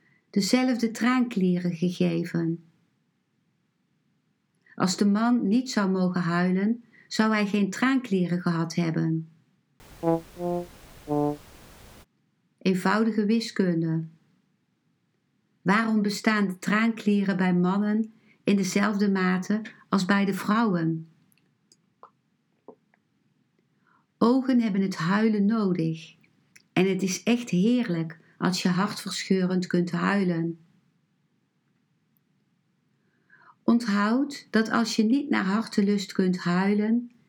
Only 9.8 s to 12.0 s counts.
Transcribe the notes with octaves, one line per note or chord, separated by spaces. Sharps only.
E3
F3
D3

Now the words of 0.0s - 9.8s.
dezelfde traanklieren gegeven. Als de man niet zou mogen huilen, zou hij geen traanklieren gehad hebben.